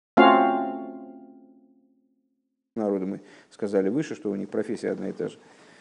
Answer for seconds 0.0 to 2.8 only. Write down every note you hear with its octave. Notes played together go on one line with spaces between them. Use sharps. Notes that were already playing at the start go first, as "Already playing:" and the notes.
A3 C4 C#4 F4 F#4 F5